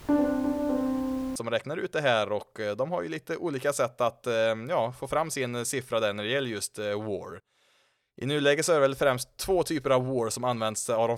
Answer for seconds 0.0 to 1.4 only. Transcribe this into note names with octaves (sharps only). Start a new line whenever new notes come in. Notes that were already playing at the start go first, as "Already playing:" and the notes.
D4
C4
D4
C4